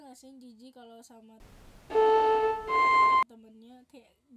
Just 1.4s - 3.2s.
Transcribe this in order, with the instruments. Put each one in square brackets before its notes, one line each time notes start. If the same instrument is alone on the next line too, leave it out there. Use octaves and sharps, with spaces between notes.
[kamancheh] A4
C6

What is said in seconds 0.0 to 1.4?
gak sih jijik kalau sama